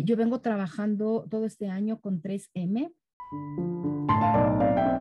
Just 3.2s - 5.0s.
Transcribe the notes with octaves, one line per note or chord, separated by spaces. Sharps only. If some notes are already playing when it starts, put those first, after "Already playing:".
Already playing: B5
D3
F3
D3
A2 A5 C6
F5 A5
B1 D5
C4 D5 F5
E5 G5
C4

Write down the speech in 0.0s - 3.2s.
yo vengo trabajando todo este año con 3M,